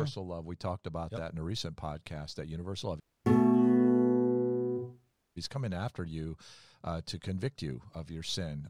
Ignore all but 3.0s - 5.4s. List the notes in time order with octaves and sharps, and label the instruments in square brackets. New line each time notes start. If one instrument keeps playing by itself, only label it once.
[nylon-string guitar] B2 A3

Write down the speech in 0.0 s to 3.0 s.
universal love. We talked about that in a recent podcast, that universal love.